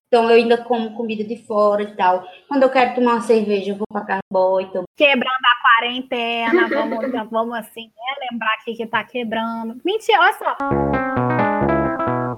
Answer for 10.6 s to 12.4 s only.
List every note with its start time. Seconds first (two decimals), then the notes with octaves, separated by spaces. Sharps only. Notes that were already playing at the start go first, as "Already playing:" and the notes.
Already playing: C#4
10.71 C#2
10.93 C4
11.17 B2
11.30 D#4
11.39 G#3 D4
11.61 C#2
11.68 E4
11.84 C4
11.99 E4
12.07 B2